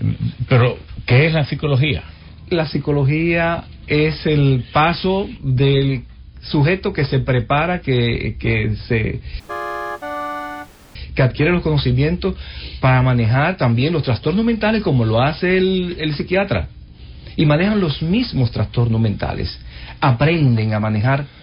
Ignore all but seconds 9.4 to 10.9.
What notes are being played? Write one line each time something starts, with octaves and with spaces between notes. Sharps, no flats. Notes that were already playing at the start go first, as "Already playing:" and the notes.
F4 G#4 D5 G#5
D4 D5 F#5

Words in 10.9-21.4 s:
que adquiere los conocimientos para manejar también los trastornos mentales como lo hace el, el psiquiatra. Y manejan los mismos trastornos mentales, aprenden a manejar